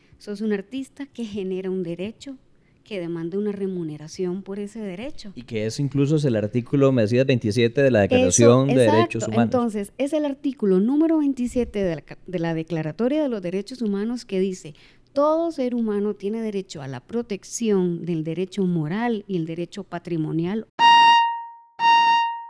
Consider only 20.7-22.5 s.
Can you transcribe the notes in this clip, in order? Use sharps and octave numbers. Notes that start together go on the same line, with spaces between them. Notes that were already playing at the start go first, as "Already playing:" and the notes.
A#5
A#5